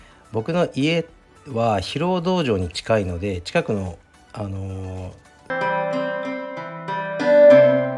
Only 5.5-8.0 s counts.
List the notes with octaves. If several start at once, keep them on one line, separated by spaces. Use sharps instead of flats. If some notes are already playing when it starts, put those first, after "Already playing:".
Already playing: E3 C4
G3
C4
C4
E3
G3
B3 D4
C3 C4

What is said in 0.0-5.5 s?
僕の家は疲労道場に近いので近くのあのー、